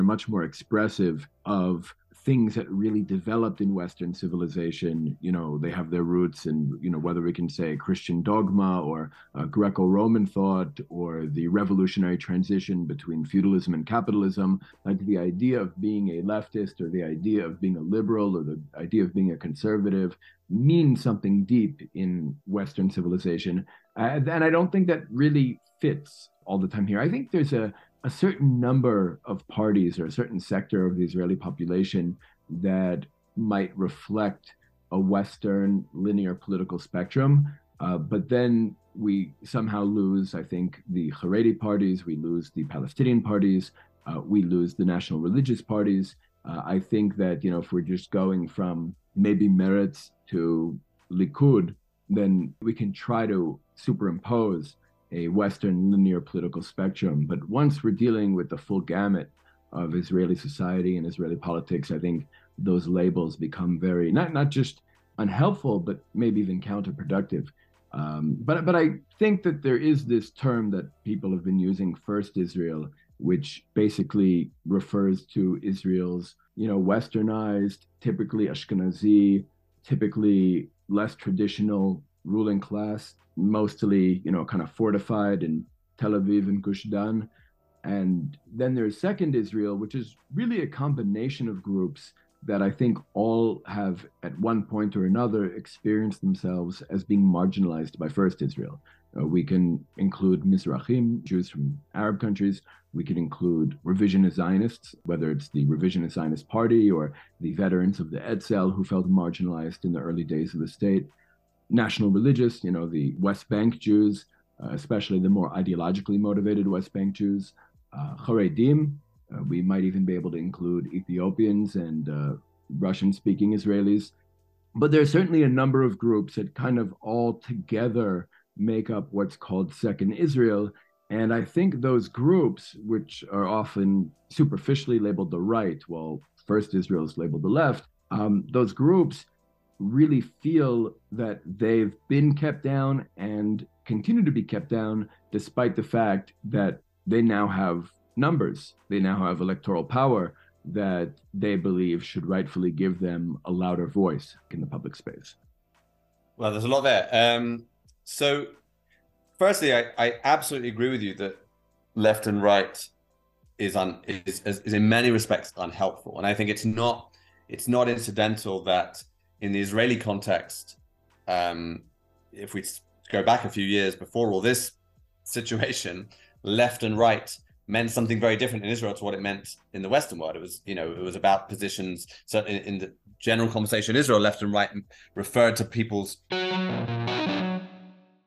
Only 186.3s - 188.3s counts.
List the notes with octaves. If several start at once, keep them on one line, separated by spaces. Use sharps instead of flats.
F#3 F#4
F#3
A#2
A#2
F#3 F#4
D#4
F#3 D4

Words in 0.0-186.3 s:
much more expressive of things that really developed in Western civilization. You know, they have their roots in, you know, whether we can say Christian dogma or uh, Greco Roman thought or the revolutionary transition between feudalism and capitalism. Like the idea of being a leftist or the idea of being a liberal or the idea of being a conservative means something deep in Western civilization. Uh, and I don't think that really fits all the time here. I think there's a a certain number of parties or a certain sector of the Israeli population that might reflect a Western linear political spectrum. Uh, but then we somehow lose, I think, the Haredi parties, we lose the Palestinian parties, uh, we lose the national religious parties. Uh, I think that, you know, if we're just going from maybe Meretz to Likud, then we can try to superimpose a Western linear political spectrum. But once we're dealing with the full gamut of Israeli society and Israeli politics, I think those labels become very not not just unhelpful, but maybe even counterproductive. Um, but but I think that there is this term that people have been using, First Israel, which basically refers to Israel's you know westernized, typically Ashkenazi, typically less traditional ruling class mostly, you know, kind of fortified in Tel Aviv and Gush Dan. And then there's Second Israel, which is really a combination of groups that I think all have, at one point or another, experienced themselves as being marginalized by First Israel. Uh, we can include Mizrahim, Jews from Arab countries. We could include revisionist Zionists, whether it's the revisionist Zionist Party or the veterans of the Etzel who felt marginalized in the early days of the state national religious, you know, the West Bank Jews, uh, especially the more ideologically motivated West Bank Jews, uh, Haredim. Uh, we might even be able to include Ethiopians and uh, Russian speaking Israelis. But there's certainly a number of groups that kind of all together make up what's called Second Israel. And I think those groups, which are often superficially labeled the right, while First Israel is labeled the left, um, those groups really feel that they've been kept down and continue to be kept down, despite the fact that they now have numbers, they now have electoral power that they believe should rightfully give them a louder voice in the public space. Well, there's a lot there. Um, so, firstly, I, I absolutely agree with you that left and right is, un, is, is, is in many respects unhelpful, and I think it's not it's not incidental that in the Israeli context, um, if we go back a few years before all this situation, left and right meant something very different in Israel to what it meant in the Western world. It was, you know, it was about positions. So in, in the general conversation in Israel, left and right referred to people's